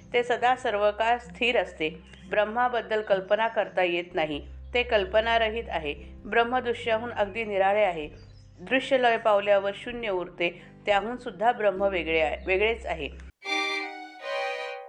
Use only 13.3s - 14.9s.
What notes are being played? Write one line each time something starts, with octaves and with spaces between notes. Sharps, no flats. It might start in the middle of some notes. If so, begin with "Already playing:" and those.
D#4 G4 D6 C7 D7
F#5
B4 C#5 D#5 G5 C6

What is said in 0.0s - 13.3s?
ते सदा सर्व काळ स्थिर असते. ब्रह्माबद्दल कल्पना करता येत नाही. ते कल्पनारहित आहे. ब्रह्मदृश्याहून अगदी निराळे आहे. दृश्य लय पावल्यावर शून्य उरते. त्याहून सुद्धा ब्रह्म वेगळे आहे वेगळेच आहे.